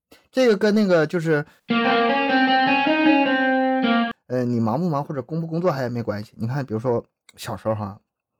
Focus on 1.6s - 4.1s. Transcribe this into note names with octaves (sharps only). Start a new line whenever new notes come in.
A#3
C4
A#3
C#4
C4
C4
C#4
D#4
C#4
C4
A#3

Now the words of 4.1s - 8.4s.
呃，你忙不忙或者工不工作还没关系。你看，比如说小时候哈，